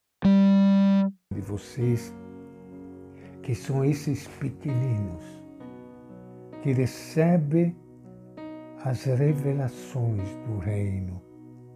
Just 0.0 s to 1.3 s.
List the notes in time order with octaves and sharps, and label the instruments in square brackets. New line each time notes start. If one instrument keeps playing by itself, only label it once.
[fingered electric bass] G3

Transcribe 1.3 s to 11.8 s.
de vocês que são esses pequeninos que recebem as revelações do reino